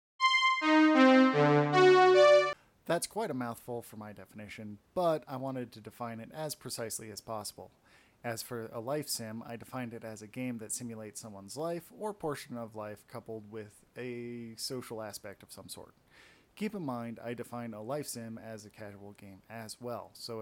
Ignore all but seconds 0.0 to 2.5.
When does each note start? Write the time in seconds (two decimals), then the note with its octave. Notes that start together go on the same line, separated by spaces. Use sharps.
0.19 C6
0.61 D#4
0.94 C4
1.33 D3
1.72 F#4
2.14 D5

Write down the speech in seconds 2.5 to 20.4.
That's quite a mouthful for my definition, but I wanted to define it as precisely as possible. As for a life sim, I defined it as a game that simulates someone's life or portion of life coupled with a social aspect of some sort. Keep in mind, I define a life sim as a casual game as well, so